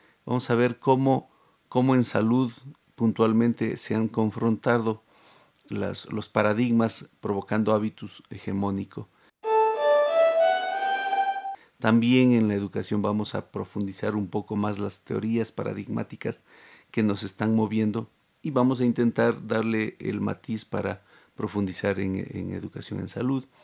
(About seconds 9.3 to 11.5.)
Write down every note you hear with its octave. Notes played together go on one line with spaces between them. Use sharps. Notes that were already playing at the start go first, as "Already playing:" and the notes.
A4
D5
E5
F#5
G5